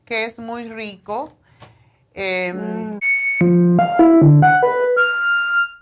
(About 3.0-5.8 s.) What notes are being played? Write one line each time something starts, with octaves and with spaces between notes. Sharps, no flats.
C#7
F3
F5
E4
D3
F#5
B4
F6